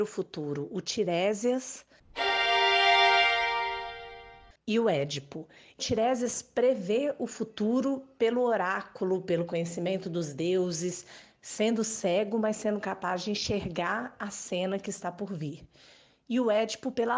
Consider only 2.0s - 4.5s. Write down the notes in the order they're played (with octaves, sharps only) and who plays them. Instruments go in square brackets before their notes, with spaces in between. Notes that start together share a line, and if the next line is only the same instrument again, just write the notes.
[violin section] G4 A#4 F5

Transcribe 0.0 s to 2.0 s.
o futuro: o Tiresias